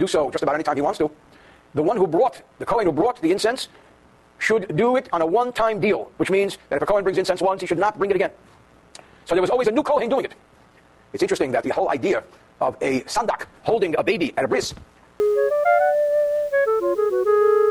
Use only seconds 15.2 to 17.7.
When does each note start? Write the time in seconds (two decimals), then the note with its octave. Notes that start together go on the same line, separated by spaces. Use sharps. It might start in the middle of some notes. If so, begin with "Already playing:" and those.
Already playing: G#4
15.37 C#5
15.51 D5
15.65 D5 F5
15.80 F#5
16.53 C#5
16.67 A4
16.81 F4 C#5
16.96 G#4 A4
17.10 F#4 B4
17.25 G#4 A4
17.40 A4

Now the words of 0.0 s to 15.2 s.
do so just about any time he wants to, the one who brought, the Kohen who brought the incense, should do it on a one-time deal, which means that if a Kohen brings incense once, he should not bring it again. So there was always a new Kohen doing it. It's interesting that the whole idea of a sandak holding a baby at a bris